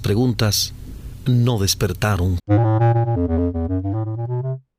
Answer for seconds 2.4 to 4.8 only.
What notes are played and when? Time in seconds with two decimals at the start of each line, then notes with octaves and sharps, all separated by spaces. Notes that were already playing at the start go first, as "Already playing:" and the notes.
2.49 G#2
2.58 A#2
2.64 A2
2.80 A#2
2.94 A#2
3.05 A#2
3.16 F2
3.28 E2
3.38 F2
3.54 E2
3.68 F#2
3.83 G2
3.94 A2
4.05 A2
4.17 A#2
4.28 B2
4.42 C3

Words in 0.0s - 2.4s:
preguntas no despertaron